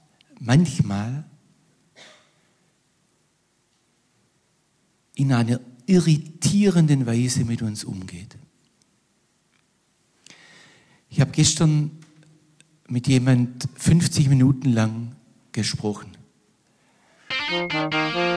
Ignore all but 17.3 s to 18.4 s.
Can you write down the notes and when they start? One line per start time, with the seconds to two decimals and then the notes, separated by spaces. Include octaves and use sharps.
17.31 C4
17.40 D4
17.49 F3 D#4
17.71 D#3 D4
17.92 D#3 A#3
18.14 F3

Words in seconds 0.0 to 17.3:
manchmal in einer irritierenden Weise mit uns umgeht. Ich habe gestern mit jemand 50 Minuten lang gesprochen.